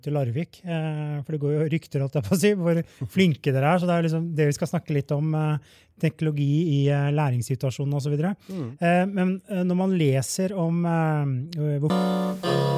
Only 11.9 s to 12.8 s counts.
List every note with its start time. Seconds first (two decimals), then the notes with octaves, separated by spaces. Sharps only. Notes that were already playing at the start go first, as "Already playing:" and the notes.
Already playing: F#3 B3 D4 F4 A4
12.43 C#2 C#3 F3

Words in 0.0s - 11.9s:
til Larvik. Eh, for det går jo rykter alt jeg på å si, hvor flinke dere er. Så det er liksom det vi skal snakke litt om. eh, Teknologi i læringssituasjonen osv. Mm. Men når man leser om hvor